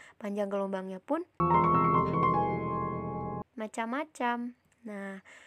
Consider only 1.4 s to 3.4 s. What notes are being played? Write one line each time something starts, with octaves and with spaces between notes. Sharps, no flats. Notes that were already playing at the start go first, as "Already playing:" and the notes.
Already playing: E2 F3 C#6 E6
A#5
E1 C6
C#6
C3 E6
C#6
F1 C6
E3 C#6
C6
E3 G#5
E3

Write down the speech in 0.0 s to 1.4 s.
panjang gelombangnya pun